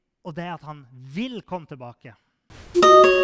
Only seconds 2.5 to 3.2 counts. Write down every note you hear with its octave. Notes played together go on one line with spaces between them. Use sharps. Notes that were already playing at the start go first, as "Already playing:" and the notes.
F4
F#4 D#5
C#5